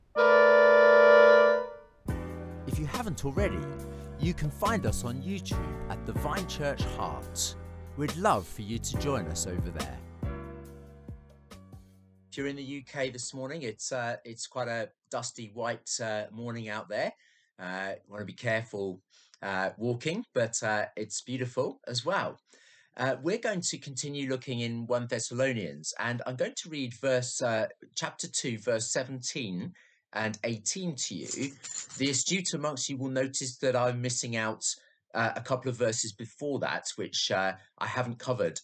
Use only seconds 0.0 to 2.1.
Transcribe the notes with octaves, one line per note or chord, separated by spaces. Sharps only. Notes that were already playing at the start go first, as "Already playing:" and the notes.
A3 A#4 B4 D5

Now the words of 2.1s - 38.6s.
If you haven't already, you can find us on YouTube at the Vine Church Hart. We'd love for you to join us over there. If you're in the UK this morning, it's uh, it's quite a dusty white uh, morning out there. Uh, want to be careful uh, walking, but uh, it's beautiful as well. Uh, we're going to continue looking in 1 Thessalonians, and I'm going to read verse uh, chapter 2, verse 17 and 18 to you. The astute amongst you will notice that I'm missing out uh, a couple of verses before that, which I haven't covered.